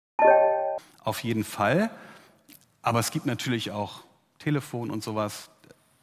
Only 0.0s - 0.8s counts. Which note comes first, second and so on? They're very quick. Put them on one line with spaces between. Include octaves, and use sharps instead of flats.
A5 D#5 G4 C#5 G5